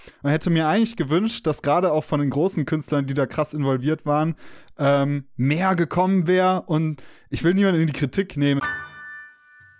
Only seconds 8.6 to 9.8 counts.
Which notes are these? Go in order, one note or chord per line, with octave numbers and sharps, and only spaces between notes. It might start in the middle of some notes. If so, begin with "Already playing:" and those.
D6 F#6 A6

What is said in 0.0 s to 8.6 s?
Man hätte mir eigentlich gewünscht, dass gerade auch von den großen Künstlern, die da krass involviert waren, ähm, mehr gekommen wäre. Und ich will niemanden in die Kritik nehmen.